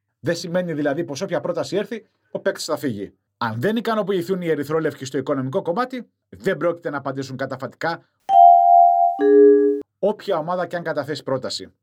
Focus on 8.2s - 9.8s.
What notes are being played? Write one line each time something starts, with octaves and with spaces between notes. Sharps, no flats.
F5 G5
D4 G#4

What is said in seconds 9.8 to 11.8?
όποια ομάδα και αν καταθέσει πρόταση.